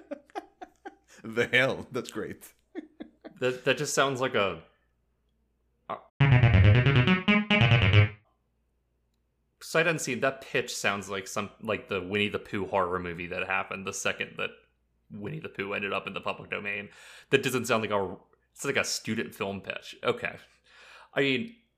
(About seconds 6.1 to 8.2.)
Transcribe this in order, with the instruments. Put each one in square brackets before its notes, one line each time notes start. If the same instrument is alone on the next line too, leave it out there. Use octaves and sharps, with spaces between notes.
[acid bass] C#3
B2
A#2
F#2
G#2
B2
C#3
B2
F#3
G#3
G#3
A#2
A#2
F#2
G#2